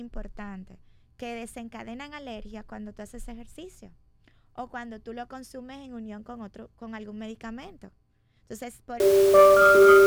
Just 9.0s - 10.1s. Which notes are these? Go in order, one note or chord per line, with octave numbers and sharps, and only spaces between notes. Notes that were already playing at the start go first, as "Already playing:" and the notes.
Already playing: G4 D5
D5 D6
F6
D#6
G4
F6
D#6